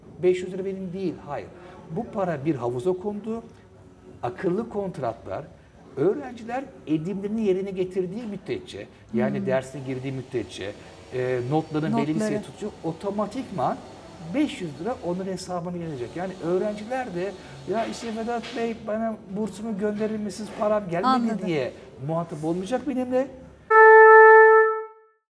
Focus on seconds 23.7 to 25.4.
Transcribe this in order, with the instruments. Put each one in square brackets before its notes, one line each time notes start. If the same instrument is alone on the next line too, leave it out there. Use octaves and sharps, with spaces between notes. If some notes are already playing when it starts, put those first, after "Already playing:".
Already playing: [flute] A4